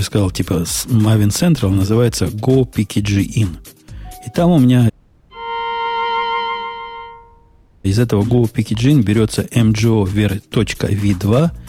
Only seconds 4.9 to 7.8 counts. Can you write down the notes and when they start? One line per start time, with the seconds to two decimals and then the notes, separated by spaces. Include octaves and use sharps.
5.36 A#4 C6